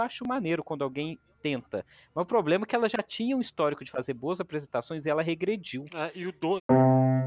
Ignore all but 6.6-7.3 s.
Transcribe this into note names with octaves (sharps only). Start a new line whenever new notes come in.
C3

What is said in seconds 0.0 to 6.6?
acho maneiro quando alguém tenta. Mas o problema é que ela já tinha um histórico de fazer boas apresentações e ela regrediu. É, e, o do-